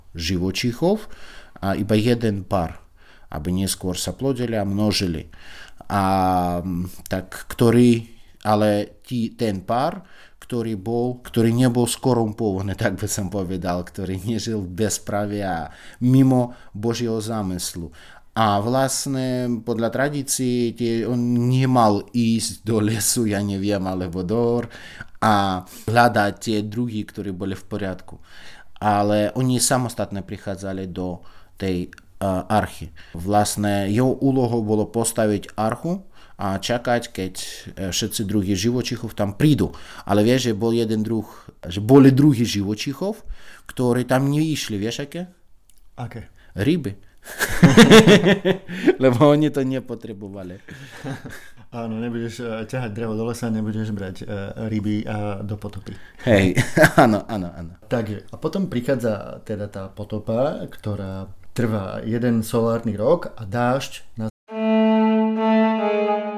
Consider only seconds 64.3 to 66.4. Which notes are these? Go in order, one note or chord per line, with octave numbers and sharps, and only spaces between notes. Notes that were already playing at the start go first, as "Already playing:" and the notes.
A3
A3
G#3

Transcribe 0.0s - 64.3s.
živočíchov a iba jeden pár, aby neskôr sa plodili a množili. A tak ktorý, ale tí, ten pár, ktorý bol, ktorý nebol skorumpovaný, tak by som povedal, ktorý nežil v bezpravie a mimo Božieho A vlastne podľa tradícií tie, on nemal ísť do lesu, ja neviem, alebo do a hľadať tie druhy, ktorí boli v poriadku. Ale oni samostatne prichádzali do tej uh, archy. Vlastne jeho úlohou bolo postaviť archu a čakať, keď všetci druhy živočichov tam prídu. Ale vieš, že bol jeden druh, že boli druhy živočichov, ktorí tam neišli, vieš aké? Aké? Ryby. Lebo oni to nepotrebovali. Áno, nebudeš eh, ťahať drevo do lesa, nebudeš brať uh, ryby a do potopy. Hej, áno, áno, áno. Takže, a potom prichádza teda tá potopa, ktorá trvá jeden solárny rok a dážď na